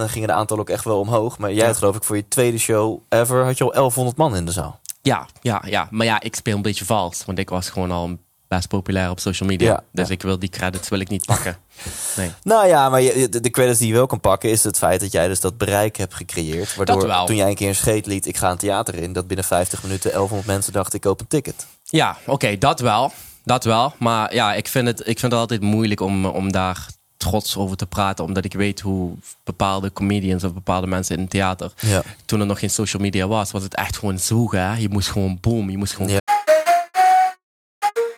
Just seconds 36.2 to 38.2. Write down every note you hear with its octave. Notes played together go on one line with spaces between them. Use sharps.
G#5
D#5
F5
F#5
G#5
A#4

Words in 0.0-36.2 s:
En gingen de aantal ook echt wel omhoog. Maar jij had geloof ik voor je tweede show ever, had je al 1100 man in de zaal. Ja, ja, ja. Maar ja, ik speel een beetje vals. Want ik was gewoon al best populair op social media. dus ik wil die credits wil ik niet pakken. Nee. Nou ja, maar je, de credits die je wel kan pakken... is het feit dat jij dus dat bereik hebt gecreëerd. Waardoor toen jij een keer een scheet liet... ik ga een theater in... dat binnen 50 minuten 1100 mensen dachten... ik koop een ticket. Ja, oké, dat wel. Dat wel. Maar ja, ik vind het, ik vind het altijd moeilijk om, om daar trots over te praten, omdat ik weet hoe bepaalde comedians of bepaalde mensen in het theater, ja. toen er nog geen social media was, was het echt gewoon zoeken. Hè? Je moest gewoon boom, je moest gewoon ja.